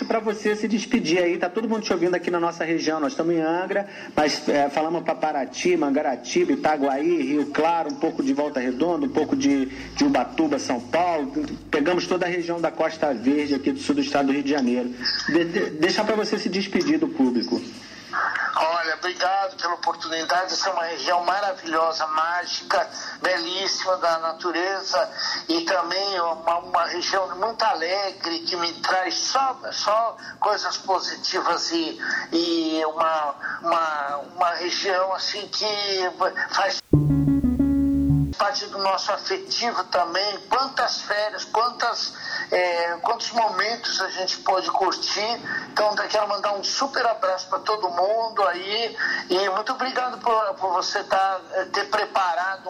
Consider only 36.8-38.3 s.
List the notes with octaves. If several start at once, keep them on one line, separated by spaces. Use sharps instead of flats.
D3 D4
D2 C#4
D2 C#4
D2 B3
D2 C#4
D2
D2
D3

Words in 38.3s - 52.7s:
parte do nosso afetivo também. Quantas férias, quantas, é, quantos momentos a gente pode curtir. Então, quero mandar um super abraço para todo mundo aí e muito obrigado por, por você tá, eh, ter preparado